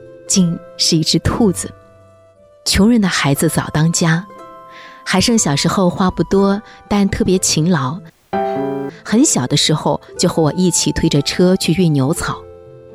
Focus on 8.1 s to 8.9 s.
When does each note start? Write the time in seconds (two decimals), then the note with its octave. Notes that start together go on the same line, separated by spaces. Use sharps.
8.33 G3 E5 G5
8.56 C#3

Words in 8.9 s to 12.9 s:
很小的时候就和我一起推着车去运牛草。